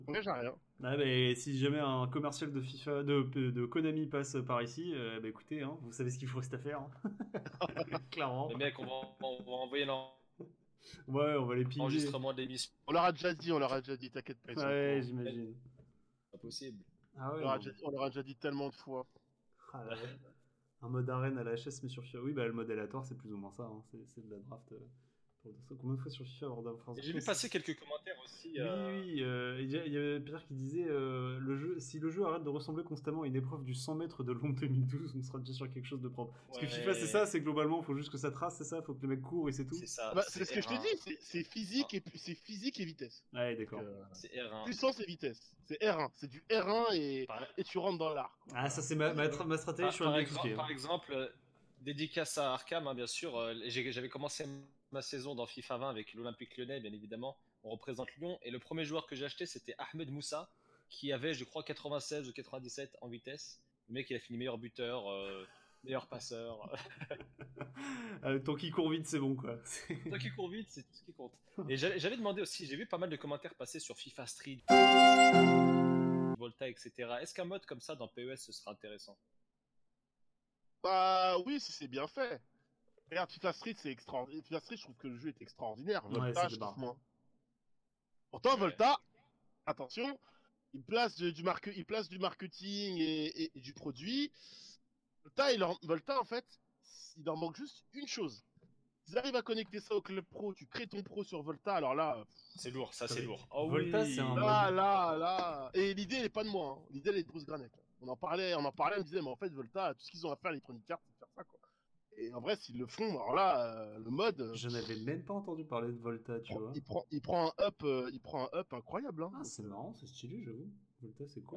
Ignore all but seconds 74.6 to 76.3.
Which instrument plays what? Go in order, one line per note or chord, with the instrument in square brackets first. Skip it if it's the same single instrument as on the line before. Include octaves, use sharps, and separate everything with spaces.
[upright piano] G3 C4 G4 [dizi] F5
[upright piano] C3 F3 C4 [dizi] F5